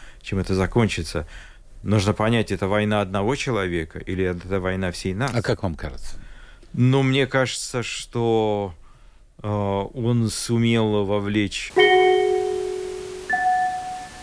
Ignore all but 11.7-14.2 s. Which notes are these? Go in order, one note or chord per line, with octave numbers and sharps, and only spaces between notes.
F#4 G#4 F#5 A#6 C#7 G7
F#5 A6